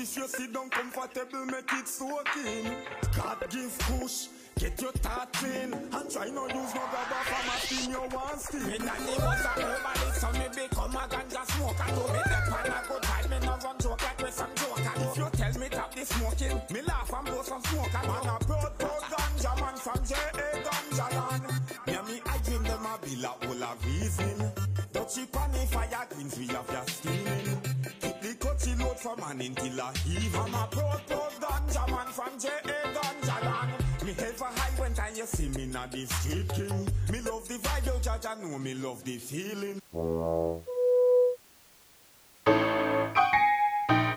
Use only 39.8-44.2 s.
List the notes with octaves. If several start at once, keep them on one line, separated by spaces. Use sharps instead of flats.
E2
B4
A1 A2 D#4 A4 C#5
F#5 G5 C#6 D#6 D7
G#5 A#6 C7 C#7
A#1 D#4 G5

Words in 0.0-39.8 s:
if you sit down comfortable, make it soaking. God give push. Get your thoughts in and try no use no rubber from a thing you want steal. Me daddy was a herbalist, so me become a ganja smoker. To me the pan a good time, me no run joke like with some joker. If you tell me stop the smoking, me laugh and blow some smoke. Man a proud, proud ganja man from J.A. Ganja land. Yeah, me I dream them a bill a whole of reason. Touchy panny fire greens, we have ya steaming. Coachy load from man heave. I'm a proud, proud ganja man from J.A. Ganja land. Me for high when time you see me na the street king. Me love the vibe, yo judge, I know me love the feeling.